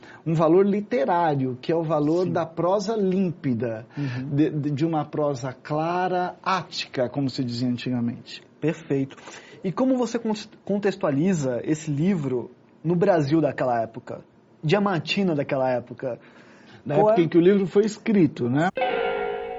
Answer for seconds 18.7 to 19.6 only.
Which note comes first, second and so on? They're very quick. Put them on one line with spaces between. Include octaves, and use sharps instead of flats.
C5 F#5 G#4 A#4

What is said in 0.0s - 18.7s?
um valor literário, que é o valor Sim. da prosa límpida, uhum. de, de uma prosa clara, ática, como se dizia antigamente. Perfeito. E como você contextualiza esse livro no Brasil daquela época? Diamantina daquela época? Na época é? em que o livro foi escrito, né?